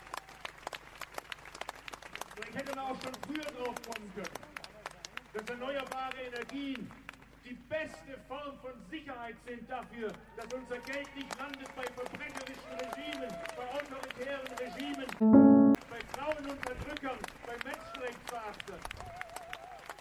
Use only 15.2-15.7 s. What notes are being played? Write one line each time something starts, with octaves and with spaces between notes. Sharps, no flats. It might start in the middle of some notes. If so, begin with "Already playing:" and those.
Already playing: A3
C#4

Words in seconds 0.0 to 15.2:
Vielleicht hätte man auch schon früher drauf kommen können, dass erneuerbare Energien die beste Form von Sicherheit sind dafür, dass unser Geld nicht landet bei verbrecherischen Regimen, bei autoritären Regimen,